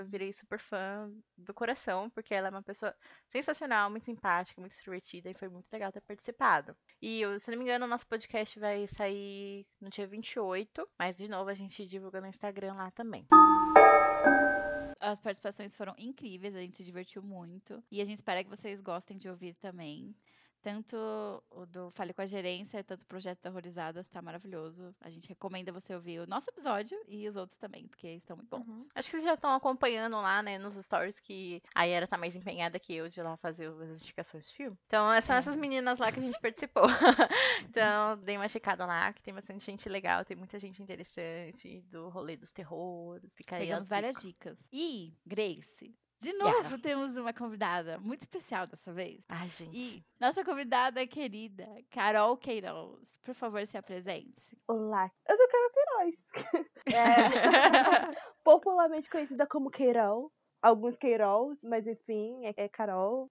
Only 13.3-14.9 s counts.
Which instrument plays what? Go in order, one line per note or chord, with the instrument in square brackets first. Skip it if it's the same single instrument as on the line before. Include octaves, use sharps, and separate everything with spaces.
[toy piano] D#4 D#6
A4 D5 E5 G5 E6
C#4 D5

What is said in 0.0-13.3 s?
eu uhum. virei super fã do coração, porque ela é uma pessoa sensacional, muito simpática, muito extrovertida. E foi muito legal ter participado. E, se não me engano, o nosso podcast vai sair no dia 28. Mas, de novo, a gente divulga no Instagram lá também.